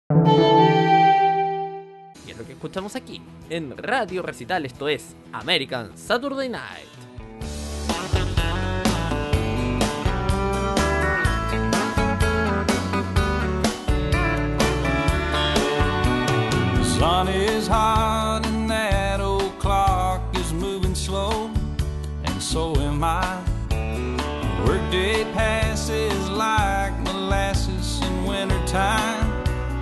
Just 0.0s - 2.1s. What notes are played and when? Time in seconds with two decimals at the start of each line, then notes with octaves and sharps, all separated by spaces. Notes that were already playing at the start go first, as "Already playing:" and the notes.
0.10 D3
0.15 E3
0.26 A4
0.38 E3
0.59 G4